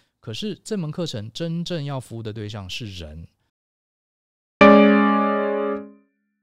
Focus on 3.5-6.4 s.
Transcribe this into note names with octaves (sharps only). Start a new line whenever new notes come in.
G#3 C#4 D5 D7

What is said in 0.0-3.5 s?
可是这门课程真正要服务的对象是人，